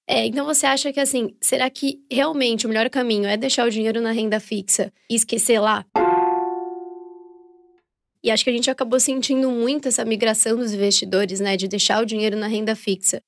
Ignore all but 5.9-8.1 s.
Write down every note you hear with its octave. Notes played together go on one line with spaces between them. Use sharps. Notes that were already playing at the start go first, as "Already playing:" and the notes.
F4 F#4 F5 A5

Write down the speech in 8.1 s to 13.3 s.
E acho que a gente acabou sentindo muito essa migração dos investidores, né, de deixar o dinheiro na renda fixa.